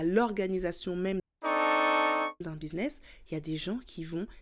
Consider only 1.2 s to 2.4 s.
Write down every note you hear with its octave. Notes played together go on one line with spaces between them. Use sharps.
C4 D4 D#4 A4 C#6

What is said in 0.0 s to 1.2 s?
l'organisation même